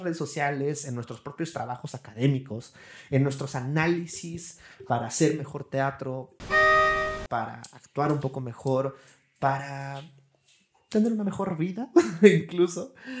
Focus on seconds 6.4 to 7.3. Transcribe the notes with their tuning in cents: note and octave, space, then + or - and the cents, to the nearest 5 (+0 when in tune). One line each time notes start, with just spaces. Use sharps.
G4 -5 D#5 +0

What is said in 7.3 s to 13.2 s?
para actuar un poco mejor, para tener una mejor vida, incluso.